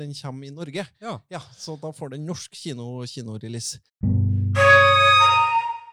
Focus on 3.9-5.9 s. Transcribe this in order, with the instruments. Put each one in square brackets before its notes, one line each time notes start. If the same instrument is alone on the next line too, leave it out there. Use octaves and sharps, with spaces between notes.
[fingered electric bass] G2 B2
[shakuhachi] C#5 [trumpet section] D#6
[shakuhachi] A#5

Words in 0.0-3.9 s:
den kommer i Norge. Ja, Ja, Så da får den norsk kino, kinorelease.